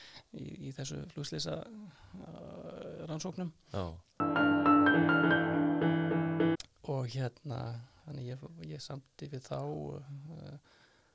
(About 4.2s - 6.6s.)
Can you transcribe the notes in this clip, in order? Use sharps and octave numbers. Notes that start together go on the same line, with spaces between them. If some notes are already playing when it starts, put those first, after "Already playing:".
Already playing: G2 E3 E6
G2 F6
G2 E6
G6
E3
F6
E3
G6
G2
E3
E3
E3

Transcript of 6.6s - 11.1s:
og hérna þannig ég, ég samti við þá og